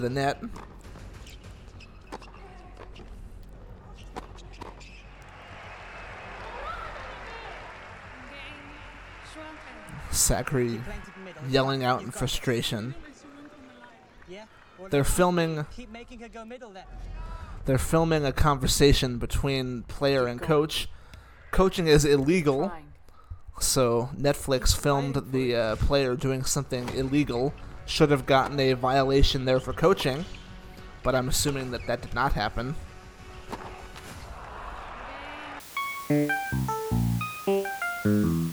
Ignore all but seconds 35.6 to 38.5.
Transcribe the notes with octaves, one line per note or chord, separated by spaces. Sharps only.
C#6
D3
G5
C2
A4
A#1
D#6
G3
G5
F5
G#2
E2